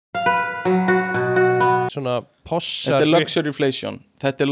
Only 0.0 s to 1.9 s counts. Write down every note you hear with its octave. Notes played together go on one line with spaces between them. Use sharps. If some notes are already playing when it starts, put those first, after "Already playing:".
F5
B4
F#3
F#4
B2
F#4
B3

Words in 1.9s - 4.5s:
svona possar þetta er luxuryflation þetta er